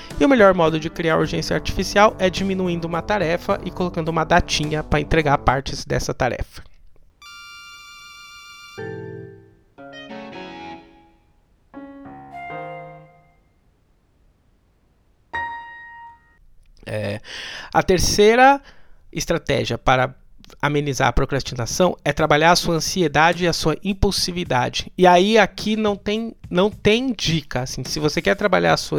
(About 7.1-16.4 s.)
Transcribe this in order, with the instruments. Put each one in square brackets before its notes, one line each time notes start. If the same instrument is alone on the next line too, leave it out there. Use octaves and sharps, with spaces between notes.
[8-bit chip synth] D6 F6
[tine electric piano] G#2 B2 E3 [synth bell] G4 A4
[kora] C#3
[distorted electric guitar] D#5
[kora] F#3 F#4 G#4 [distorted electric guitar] A3
[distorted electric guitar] E2 G#5 [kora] E3 F#3
[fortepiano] C#4
C#2
[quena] F5
[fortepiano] D#3 C5
[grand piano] A#5 A#6